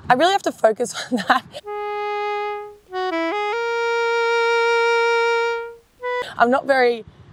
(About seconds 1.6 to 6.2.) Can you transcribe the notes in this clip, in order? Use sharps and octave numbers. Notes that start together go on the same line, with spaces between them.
G#4
F#4
E4
G#4
A#4
B4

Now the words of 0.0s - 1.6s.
I really have to focus on that.